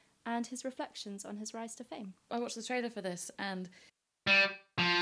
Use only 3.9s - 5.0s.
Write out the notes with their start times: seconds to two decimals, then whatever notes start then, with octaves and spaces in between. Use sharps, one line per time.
4.27 G3
4.79 F3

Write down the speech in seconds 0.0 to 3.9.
and his reflections on his rise to fame. I watched the trailer for this, and